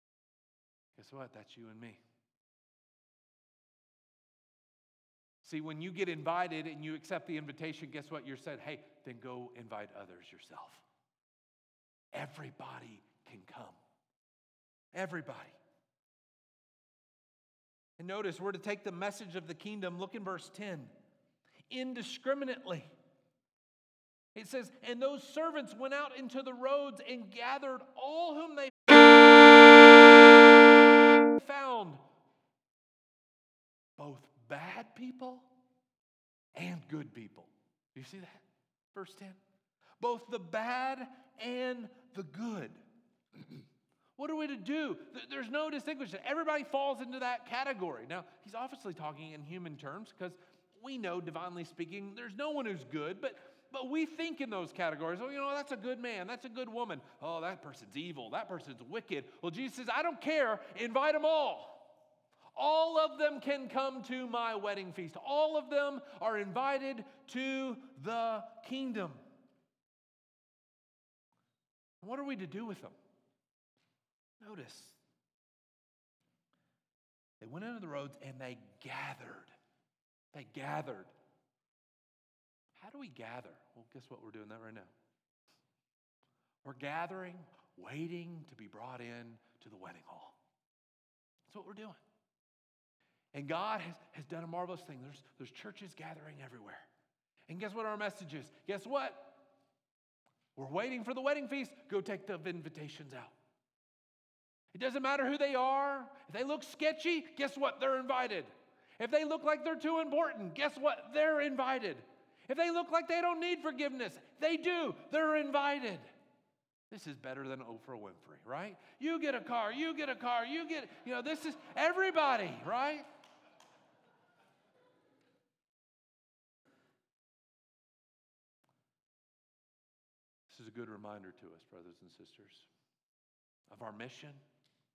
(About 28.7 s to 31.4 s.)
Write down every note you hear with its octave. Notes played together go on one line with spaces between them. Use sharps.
A#3 D4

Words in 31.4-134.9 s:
found, both bad people and good people. Do you see that? Verse 10. Both the bad and the good. what are we to do? There's no distinction. Everybody falls into that category. Now, he's obviously talking in human terms because we know, divinely speaking, there's no one who's good, but but we think in those categories. Oh, you know, that's a good man. That's a good woman. Oh, that person's evil. That person's wicked. Well, Jesus says, I don't care. Invite them all. All of them can come to my wedding feast. All of them are invited to the kingdom. What are we to do with them? Notice, they went into the roads and they gathered. They gathered. How do we gather? Well, guess what? We're doing that right now. We're gathering, waiting to be brought in to the wedding hall. That's what we're doing. And God has, has done a marvelous thing. There's, there's churches gathering everywhere. And guess what our message is? Guess what? We're waiting for the wedding feast. Go take the invitations out. It doesn't matter who they are. If they look sketchy, guess what? They're invited. If they look like they're too important, guess what? They're invited. If they look like they don't need forgiveness, they do. They're invited. This is better than Oprah Winfrey, right? You get a car, you get a car, you get, you know, this is everybody, right? This is a good reminder to us, brothers and sisters, of our mission.